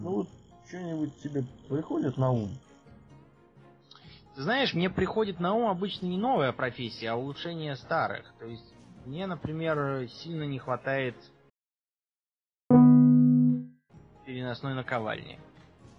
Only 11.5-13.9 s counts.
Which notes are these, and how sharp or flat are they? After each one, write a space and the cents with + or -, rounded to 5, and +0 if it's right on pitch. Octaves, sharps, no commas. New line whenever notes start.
D3 +45 B3 +0